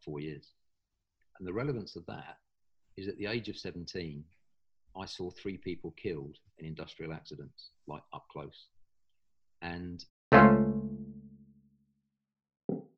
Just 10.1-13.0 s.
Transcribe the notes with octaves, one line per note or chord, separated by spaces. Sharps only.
C#2 A3 C#4 F4 C5 C#5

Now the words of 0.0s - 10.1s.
four years. And the relevance of that is at the age of 17, I saw three people killed in industrial accidents, like up close. And